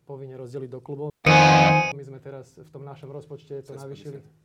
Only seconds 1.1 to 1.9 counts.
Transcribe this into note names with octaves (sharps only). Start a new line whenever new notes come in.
F2 D#3 B3 C5 G#5 D#6 C#7 D#7